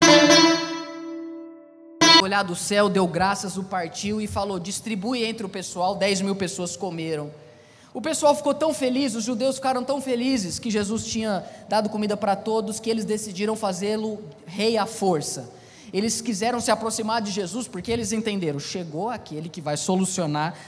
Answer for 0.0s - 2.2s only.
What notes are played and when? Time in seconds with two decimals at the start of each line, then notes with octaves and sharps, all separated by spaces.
0.02 E4
0.08 D4
0.30 E4
2.01 E4